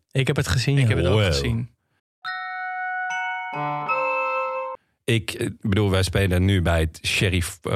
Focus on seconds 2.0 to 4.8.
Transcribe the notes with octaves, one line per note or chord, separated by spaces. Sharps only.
F#5 E6 F#6 A#6
A#5 C#7 F#7
D3 A5
C5 A#5 E6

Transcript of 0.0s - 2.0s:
Ik heb het gezien. Ik ja. heb het ook Wow. gezien.